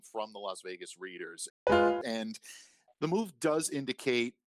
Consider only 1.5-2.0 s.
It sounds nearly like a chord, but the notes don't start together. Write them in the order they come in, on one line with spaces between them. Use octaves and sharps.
B4 G#3 F4